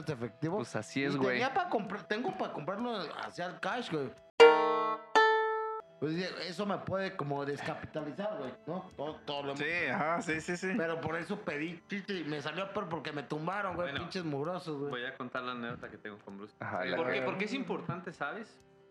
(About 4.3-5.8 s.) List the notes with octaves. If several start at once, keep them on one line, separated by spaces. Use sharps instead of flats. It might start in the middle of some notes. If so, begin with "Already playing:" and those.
D#3 A3 A#4
A4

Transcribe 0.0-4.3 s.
es efectivo. Pues así es, y güey. Tenía para comprar, tengo para comprarlo hacia el cash, güey.